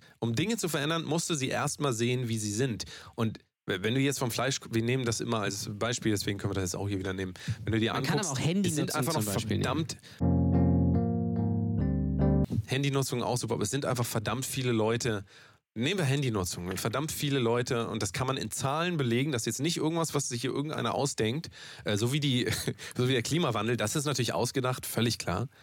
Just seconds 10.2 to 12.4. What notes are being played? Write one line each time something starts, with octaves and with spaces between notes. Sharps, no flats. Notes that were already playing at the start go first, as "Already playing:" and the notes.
Already playing: F2 C3 F3 A#3 C#4
F2 C3 F3 A#3 C#4
G#2 F3 A#3
G#2 F3 A#3
D2 D3 G3 C4
D2 D3 G3 C4